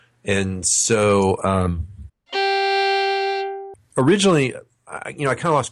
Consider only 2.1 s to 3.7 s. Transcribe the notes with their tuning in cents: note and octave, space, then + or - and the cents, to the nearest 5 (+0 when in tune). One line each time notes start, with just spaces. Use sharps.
G4 +0 F5 +0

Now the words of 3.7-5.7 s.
originally, I, you know, I kind of lost